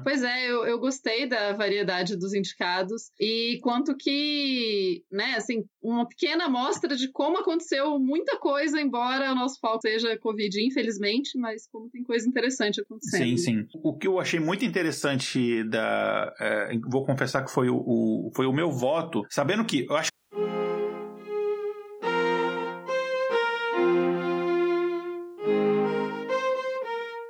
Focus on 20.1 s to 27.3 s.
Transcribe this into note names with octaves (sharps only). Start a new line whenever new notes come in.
F3 G#3 C4 G#4
G#4
F3 C4 A#4
C5
A#4
F3 C4 F4
F4
D#3 G#3 C4 G#4
A#4
C5
C5
A#4